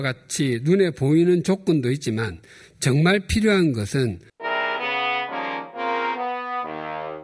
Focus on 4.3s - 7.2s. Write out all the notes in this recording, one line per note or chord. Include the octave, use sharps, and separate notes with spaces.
D#2 C3 G3 E4 G#4 A#4
C#3 B3
D#3 F3 G3 G#3 A#3 C#4
C#3 A#3 C4 F4 A#4
B3
D#2